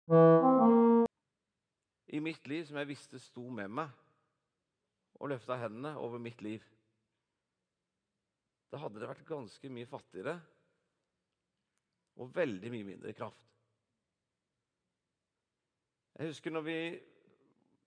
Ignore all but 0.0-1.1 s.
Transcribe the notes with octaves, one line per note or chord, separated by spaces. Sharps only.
E3
C4
A#3